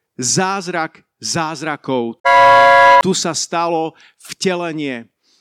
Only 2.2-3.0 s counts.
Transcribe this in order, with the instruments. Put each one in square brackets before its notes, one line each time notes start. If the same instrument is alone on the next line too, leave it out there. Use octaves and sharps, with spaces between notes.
[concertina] C#5 F5 B5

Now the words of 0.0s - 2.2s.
zázrak zázrakov.